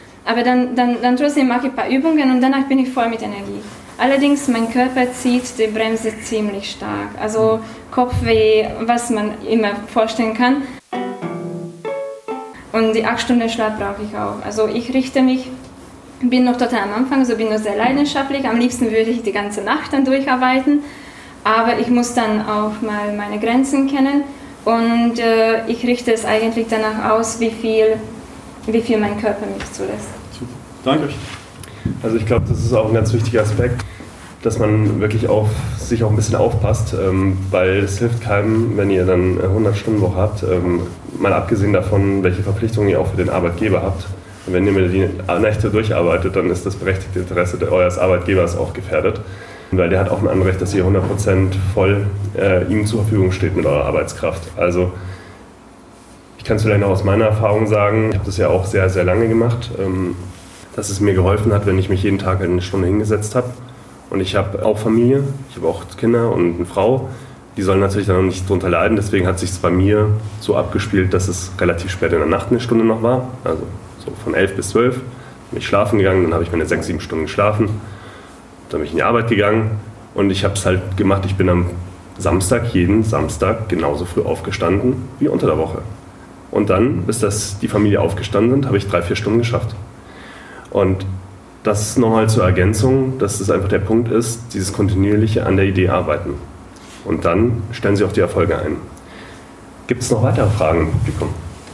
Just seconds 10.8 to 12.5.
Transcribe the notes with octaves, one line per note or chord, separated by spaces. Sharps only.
G3 B3 C4 F#4
G2 A#2 E3 F3
A4 C#5
C4 A4